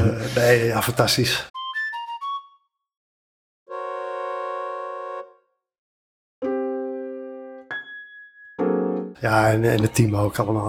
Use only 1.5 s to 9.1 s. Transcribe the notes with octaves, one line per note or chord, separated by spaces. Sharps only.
C6
A6
A#5
A#5
C#6
F#4 A#4 C5 C#5
C4 G4
G#6
F#3 A#3 C4 D4 G#4 A4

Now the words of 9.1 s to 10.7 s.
Ja, en, en het team ook allemaal.